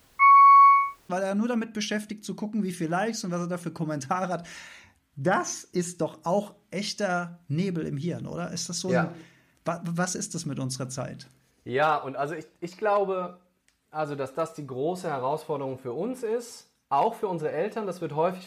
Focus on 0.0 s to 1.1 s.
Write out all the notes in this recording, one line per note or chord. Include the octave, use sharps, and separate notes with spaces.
C#6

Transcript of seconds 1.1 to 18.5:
weil er nur damit beschäftigt zu gucken, wie viel Likes und was er da für Kommentare hat, das ist doch auch echter Nebel im Hirn, oder? Ist das so ja. ein was ist das mit unserer Zeit? Ja, und also ich, ich glaube, also dass das die große Herausforderung für uns ist, auch für unsere Eltern, das wird häufig